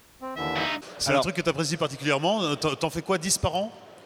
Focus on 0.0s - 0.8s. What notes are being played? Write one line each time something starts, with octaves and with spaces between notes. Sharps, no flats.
C4
D#2 D3 E3 E5
G2 D#4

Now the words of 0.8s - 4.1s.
c'est un truc que tu apprécies particulièrement, Euh, t'en fais quoi, 10 par an